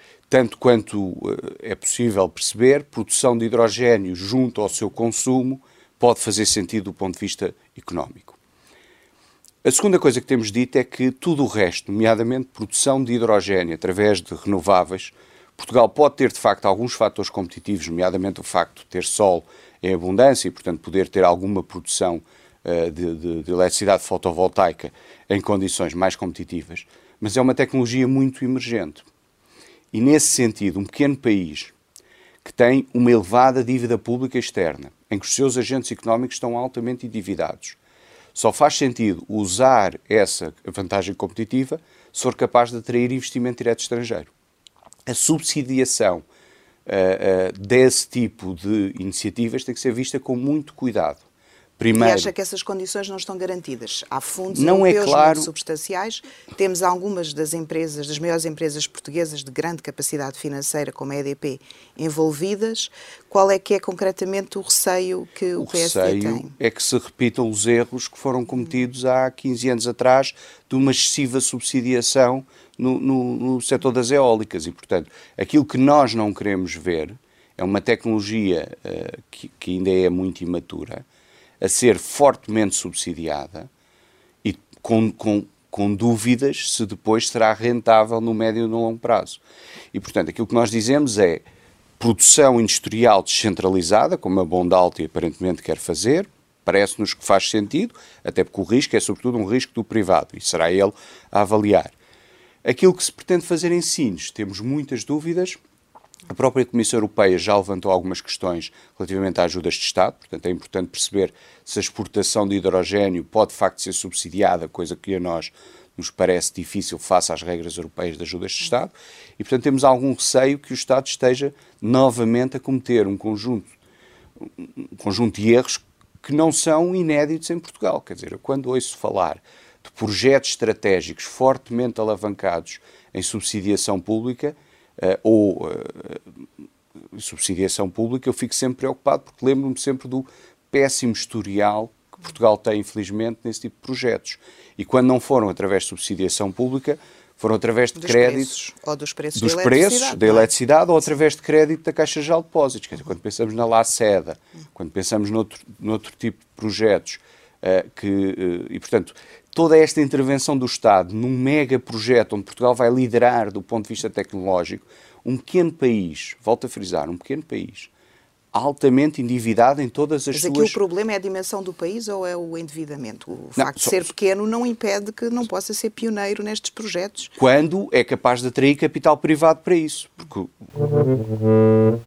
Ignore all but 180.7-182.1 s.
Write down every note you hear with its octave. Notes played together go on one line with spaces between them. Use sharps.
A#2 D3
A#2 D3
C3
A2
A2
A2
A#2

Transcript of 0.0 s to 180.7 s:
tanto quanto eh, é possível perceber, produção de hidrogênio junto ao seu consumo pode fazer sentido do ponto de vista económico. A segunda coisa que temos dito é que tudo o resto, nomeadamente produção de hidrogênio através de renováveis, Portugal pode ter de facto alguns fatores competitivos, nomeadamente o facto de ter sol em abundância e, portanto, poder ter alguma produção uh, de, de, de eletricidade fotovoltaica em condições mais competitivas, mas é uma tecnologia muito emergente. E nesse sentido, um pequeno país que tem uma elevada dívida pública externa, em que os seus agentes económicos estão altamente endividados, só faz sentido usar essa vantagem competitiva se for capaz de atrair investimento direto estrangeiro. A subsidiação uh, uh, desse tipo de iniciativas tem que ser vista com muito cuidado. Primeiro, e acha que essas condições não estão garantidas? Há fundos não é europeus é claro... muito substanciais, temos algumas das empresas, das maiores empresas portuguesas de grande capacidade financeira, como a EDP, envolvidas. Qual é que é concretamente o receio que o, o PSD receio tem? é que se repitam os erros que foram cometidos há 15 anos atrás de uma excessiva subsidiação no, no, no setor das eólicas. E, portanto, aquilo que nós não queremos ver é uma tecnologia uh, que, que ainda é muito imatura, a ser fortemente subsidiada e com, com, com dúvidas se depois será rentável no médio e no longo prazo. E, portanto, aquilo que nós dizemos é produção industrial descentralizada, como a Bondalti aparentemente quer fazer, parece-nos que faz sentido, até porque o risco é sobretudo um risco do privado e será ele a avaliar. Aquilo que se pretende fazer em Sines, temos muitas dúvidas, a própria Comissão Europeia já levantou algumas questões relativamente a ajudas de Estado, portanto é importante perceber se a exportação de hidrogênio pode de facto ser subsidiada, coisa que a nós nos parece difícil face às regras europeias de ajudas de Estado, e portanto temos algum receio que o Estado esteja novamente a cometer um conjunto, um conjunto de erros que não são inéditos em Portugal. Quer dizer, quando ouço falar de projetos estratégicos fortemente alavancados em subsidiação pública, ou uh, subsidiação pública, eu fico sempre preocupado porque lembro-me sempre do péssimo historial que Portugal tem, infelizmente, nesse tipo de projetos. E quando não foram através de subsidiação pública, foram através de dos créditos preços, ou dos preços, dos da preços da é? eletricidade ou através de crédito da Caixa de Depósitos. Quer dizer, quando pensamos na LACEDA, quando pensamos noutro, noutro tipo de projetos, uh, que, uh, e portanto, toda esta intervenção do Estado num mega projeto onde Portugal vai liderar do ponto de vista tecnológico, um pequeno país, volto a frisar, um pequeno país, altamente endividado em todas as Mas suas... Mas aqui o problema é a dimensão do país ou é o endividamento? O não, facto só... de ser pequeno não impede que não possa ser pioneiro nestes projetos. Quando é capaz de atrair capital privado para isso. Porque